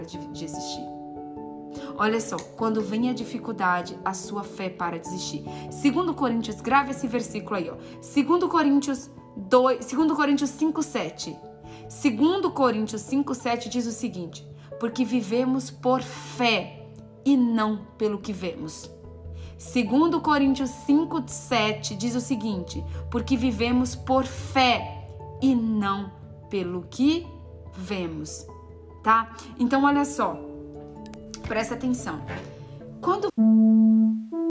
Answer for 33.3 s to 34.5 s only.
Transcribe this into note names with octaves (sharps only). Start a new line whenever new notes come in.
A3
E4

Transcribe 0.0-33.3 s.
de, de existir. Olha só, quando vem a dificuldade, a sua fé para de existir. Segundo Coríntios, grave esse versículo aí, ó. Segundo Coríntios 2, segundo Coríntios 5, 7. Segundo Coríntios 5, 7 diz o seguinte: porque vivemos por fé e não pelo que vemos. Segundo Coríntios 5, 7 diz o seguinte: porque vivemos por fé e não pelo que vemos, tá? Então olha só, Presta atenção. Quando